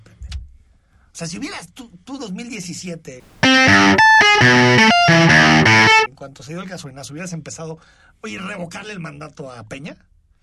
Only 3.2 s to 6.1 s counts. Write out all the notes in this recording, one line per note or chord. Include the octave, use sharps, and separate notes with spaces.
C4
G2
A5
G#4
B2
A3
F5
E3
D#2
A2
A4